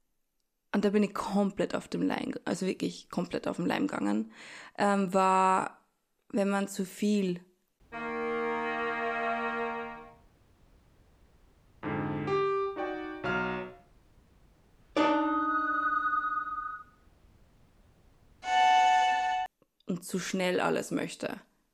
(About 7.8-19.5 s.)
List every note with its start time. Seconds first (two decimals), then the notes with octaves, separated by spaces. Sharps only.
7.93 D#3 A#3
11.83 F2 G#2 D3
12.27 G4
12.76 D#4 F#4 D5 G5
13.23 B1 F#3 F5 F6
14.97 D4 D#4 D5 D#6 F#6
18.44 F#5 A5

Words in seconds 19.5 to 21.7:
und zu schnell alles möchte.